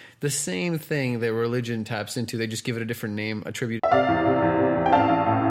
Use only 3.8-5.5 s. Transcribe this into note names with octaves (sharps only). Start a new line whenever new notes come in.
E5
C3 D5 F5
E2
C3
E2
C3
E2
G5
A1 F5 A5
A1
A2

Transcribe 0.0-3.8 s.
the same thing that religion taps into. They just give it a different name, attribute